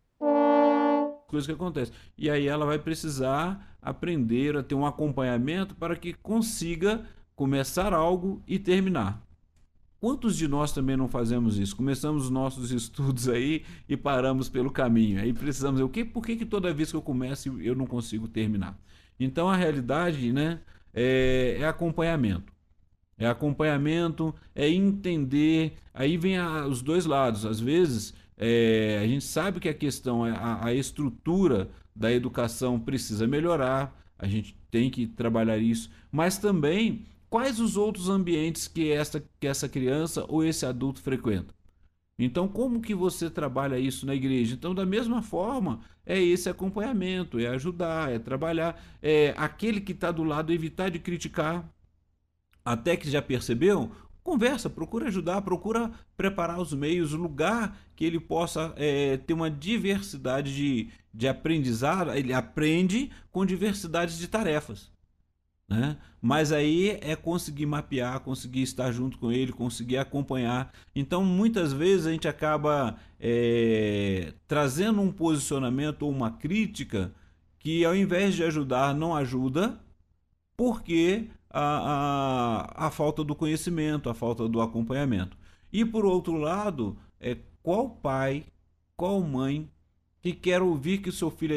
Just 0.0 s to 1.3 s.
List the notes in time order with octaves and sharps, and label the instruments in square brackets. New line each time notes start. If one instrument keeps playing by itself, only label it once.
[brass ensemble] A#3 C#4 D4